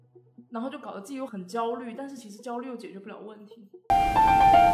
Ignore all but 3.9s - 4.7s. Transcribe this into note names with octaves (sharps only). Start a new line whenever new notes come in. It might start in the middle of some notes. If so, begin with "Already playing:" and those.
Already playing: F5 G5
A5
G5
G5
F5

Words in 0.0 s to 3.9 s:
然后就搞得自己又很焦虑，但是其实焦虑又解决不了问题。